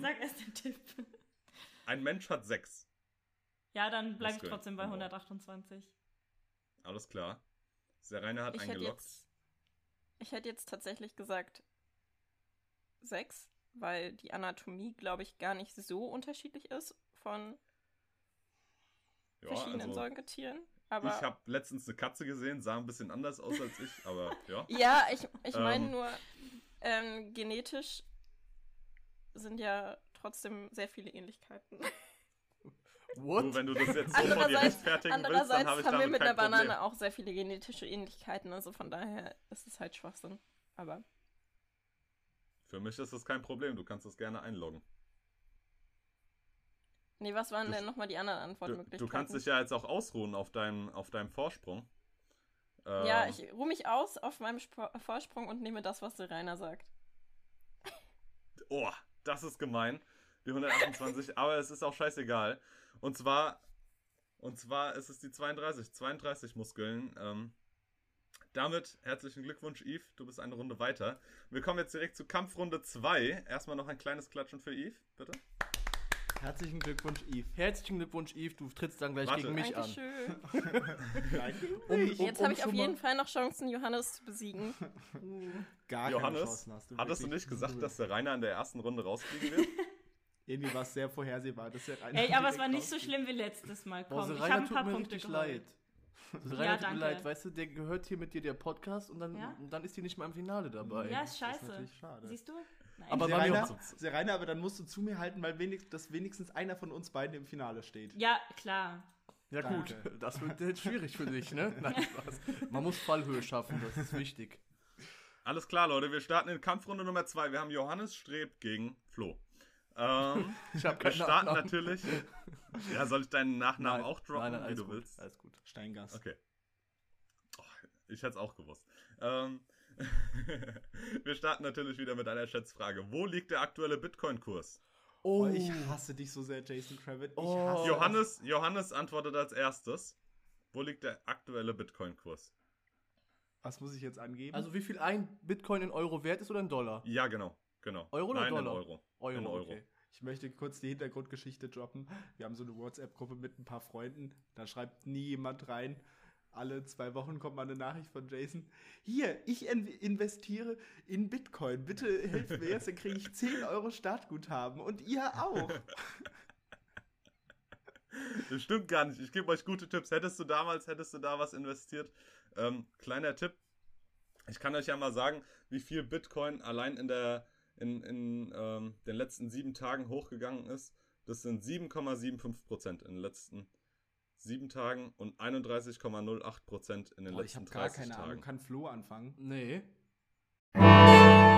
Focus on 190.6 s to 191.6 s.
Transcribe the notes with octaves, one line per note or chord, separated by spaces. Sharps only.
G2 E3 A3
A4